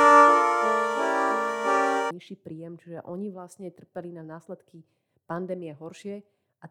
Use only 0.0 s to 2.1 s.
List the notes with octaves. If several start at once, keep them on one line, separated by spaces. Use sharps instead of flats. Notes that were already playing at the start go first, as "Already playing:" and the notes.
Already playing: D4 A#4 D5
F4 A4
A3
C#4 E4 G4
A3
C#4 G4